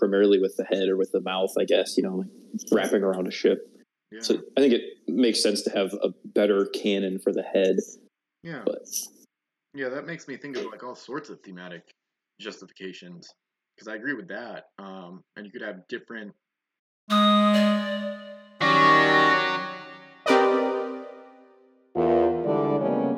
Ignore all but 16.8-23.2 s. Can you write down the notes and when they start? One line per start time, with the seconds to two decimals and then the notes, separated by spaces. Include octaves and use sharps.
17.10 G#3 D#6
17.53 D5
18.62 D#3 F#3 G3 C#4 F#4 D5 A#6
20.26 C4 G4 A#4 B4 D5 D#5
21.96 E2 F4 A#4
22.44 D3 E3 G3 G#3 D4 D5
22.80 C#3 G3 G#3 A#3 B3 C#4